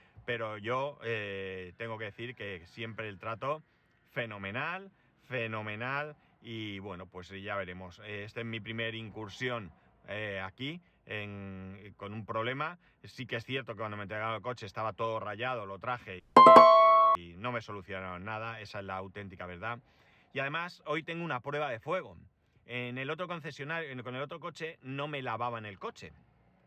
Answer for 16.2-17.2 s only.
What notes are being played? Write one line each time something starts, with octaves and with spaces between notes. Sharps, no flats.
C6
E5
C#6